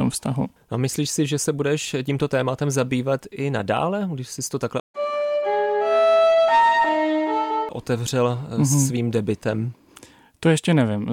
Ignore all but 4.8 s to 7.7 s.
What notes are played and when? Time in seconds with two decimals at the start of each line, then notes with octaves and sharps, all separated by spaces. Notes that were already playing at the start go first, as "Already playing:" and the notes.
4.97 D5
5.46 G#4
5.83 E5
6.51 A#5
6.87 D#4
7.30 A4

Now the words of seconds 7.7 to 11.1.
otevřel mm-hmm. svým debitem? To ještě nevím.